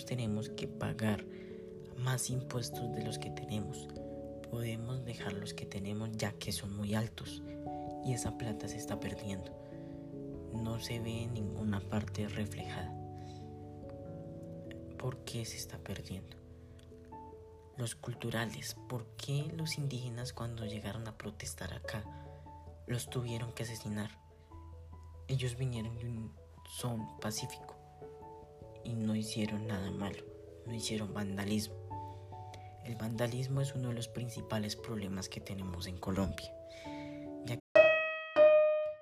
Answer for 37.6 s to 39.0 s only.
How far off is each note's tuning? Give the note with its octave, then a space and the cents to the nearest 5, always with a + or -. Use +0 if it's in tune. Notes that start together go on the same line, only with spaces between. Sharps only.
D#5 +30
D#5 -30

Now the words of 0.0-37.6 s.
tenemos que pagar? Más impuestos de los que tenemos. Podemos dejar los que tenemos ya que son muy altos y esa plata se está perdiendo. No se ve en ninguna parte reflejada. ¿Por qué se está perdiendo? Los culturales, ¿por qué los indígenas cuando llegaron a protestar acá los tuvieron que asesinar? Ellos vinieron de un son pacífico y no hicieron nada malo, no hicieron vandalismo. El vandalismo es uno de los principales problemas que tenemos en Colombia, ya